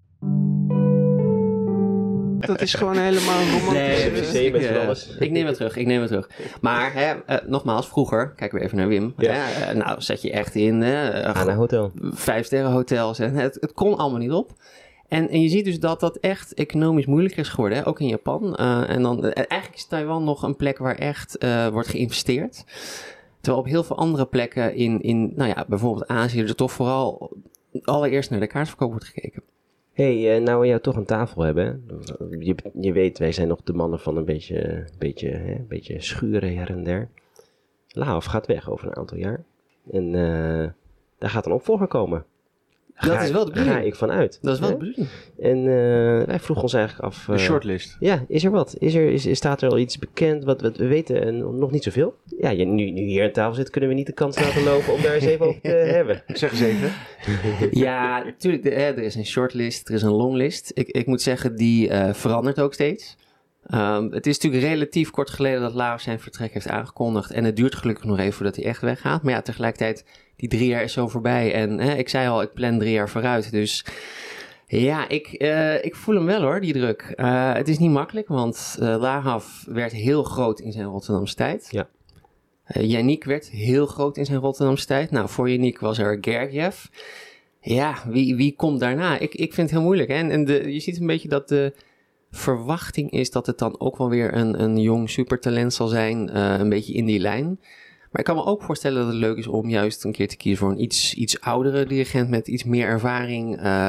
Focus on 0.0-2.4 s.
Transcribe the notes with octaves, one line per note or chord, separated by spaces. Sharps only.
D3 G3
D3 G3 B4
A2 G3 A4
A2 G3 G4
C#3 G3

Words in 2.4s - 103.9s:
Dat is gewoon helemaal romantisch. Nee, ik, ik neem het terug, ik neem het terug. Maar hè, eh, nogmaals, vroeger, kijken we even naar Wim. Ja. Hè, eh, nou, zet je echt in Aan een hotel. vijf sterren hotels. En het, het kon allemaal niet op. En, en je ziet dus dat dat echt economisch moeilijker is geworden, hè? ook in Japan. Eh, en dan, eigenlijk is Taiwan nog een plek waar echt eh, wordt geïnvesteerd. Terwijl op heel veel andere plekken in, in nou ja, bijvoorbeeld Azië, er toch vooral allereerst naar de kaartverkoop wordt gekeken. hey, eh, nou we jou toch aan tafel hebben. Je, je weet, wij zijn nog de mannen van een beetje, beetje, hè, beetje schuren her en der. Laaf gaat weg over een aantal jaar. En eh, daar gaat een opvolger komen. Dat Ga- is wel de Ga bedoeling. ik vanuit. Dat is wel Hè? de bedoeling. En eh, wij vroegen ons eigenlijk af... Een eh, shortlist. Ja, is er wat? Is er, is, staat er al iets bekend? Wat, wat we weten eh, nog niet zoveel. Ja, je, nu, nu hier aan tafel zit, kunnen we niet de kans laten lopen om daar eens even over te hebben. Zeg eens even. Ja, natuurlijk. Er, er is een shortlist, er is een longlist. Ik, ik moet zeggen, die eh, verandert ook steeds. Ehm, het is natuurlijk relatief kort geleden dat Lau zijn vertrek heeft aangekondigd. En het duurt gelukkig nog even voordat hij echt weggaat. Maar ja, tegelijkertijd, die drie jaar is zo voorbij. En hè, ik zei al, ik plan drie jaar vooruit. Dus ja, ik, eh, ik voel hem wel hoor, die druk. Eh, het is niet makkelijk, want eh Lahav werd heel groot in zijn Rotterdamse tijd. Ja. Uh, Yannick werd heel groot in zijn Rotterdamse tijd. Nou, voor Yannick was er Gergiev. Ja, wie, wie komt daarna? Ik, ik vind het heel moeilijk. Hè? En, en de, je ziet een beetje dat de verwachting is dat het dan ook wel weer een, een jong supertalent zal zijn. eh, een beetje in die lijn. Maar ik kan me ook voorstellen dat het leuk is om juist een keer te kiezen voor een iets, iets oudere dirigent met iets meer ervaring.